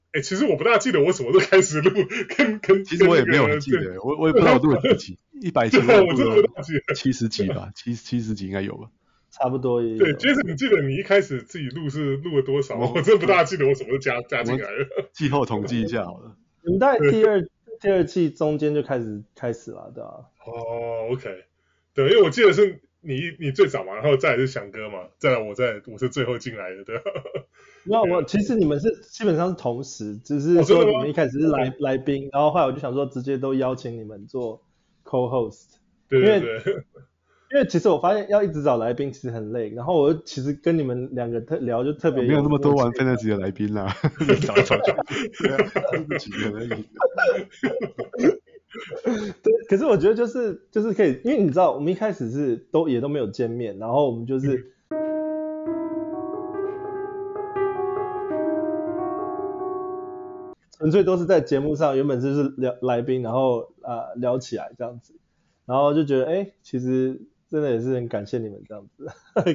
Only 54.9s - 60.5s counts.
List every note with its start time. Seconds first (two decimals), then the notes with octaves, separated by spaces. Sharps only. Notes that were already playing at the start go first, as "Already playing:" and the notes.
54.91 D#4
55.66 E4
55.72 D#4
55.93 E4
56.13 F#4
56.33 G#4
56.54 G4
56.64 G#4
56.74 G4
56.84 G#4
56.95 G4
57.36 G#4
57.56 G4
57.75 F#4
57.96 G#4
58.17 G4
58.30 D#4
58.44 E4
58.57 F4
58.87 F4
58.98 F#4
59.18 G#4
59.38 G4
59.59 F#4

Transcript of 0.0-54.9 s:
哎，其实我不大记得我什么时候开始录，跟跟其实我也没有很记得，我我也不知道我录了几集，一百集， 我真的不记得，七十集吧，七七十集应该有吧，差不多。对，Jason，你记得你一开始自己录是录了多少？我真的不大记得我什么时候加加进来了。季后统计一下好了。你们在第二第二季中间就开始开始了，对吧？哦，OK，对，因为我记得是。你你最早嘛，然后再来是翔哥嘛，再来我在我是最后进来的，对吧？那我其实你们是基本上是同时，只是说你们一开始是来、哦、来宾，然后后来我就想说直接都邀请你们做 co-host，对对对，因为其实我发现要一直找来宾其实很累，然后我其实跟你们两个特聊就特别有没有那么多玩 fantasy 的来宾啦，找一找就几个而已。对，可是我觉得就是就是可以，因为你知道，我们一开始是都也都没有见面，然后我们就是